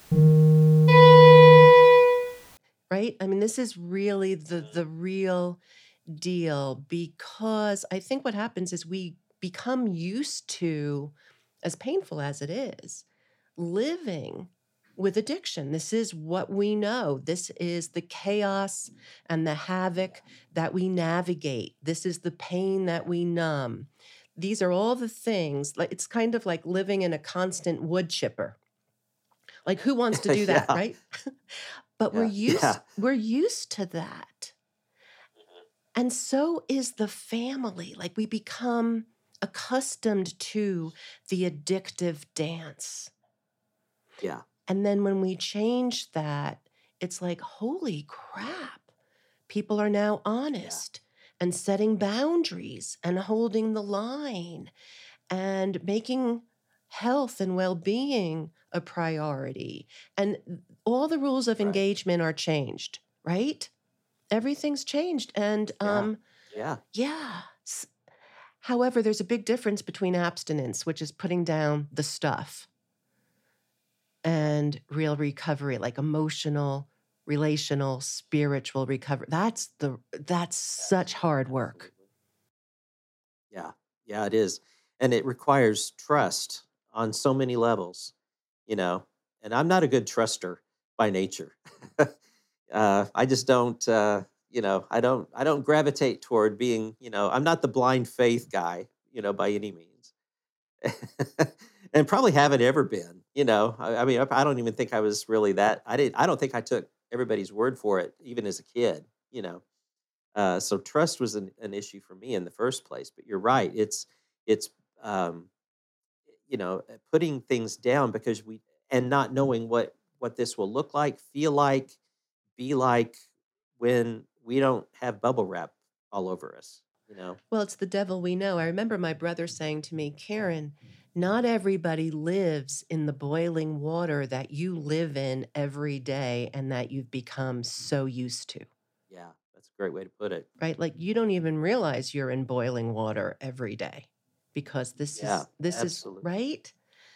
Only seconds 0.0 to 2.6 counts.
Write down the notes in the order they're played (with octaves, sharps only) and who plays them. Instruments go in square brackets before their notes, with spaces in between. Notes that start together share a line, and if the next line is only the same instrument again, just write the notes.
[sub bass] D#3
[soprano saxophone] B4